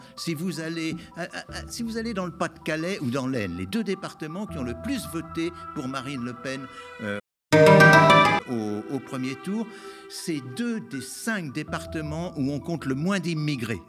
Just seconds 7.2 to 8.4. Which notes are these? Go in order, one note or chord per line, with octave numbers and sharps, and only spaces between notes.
D#3
G3
G4
E4
D5
G#4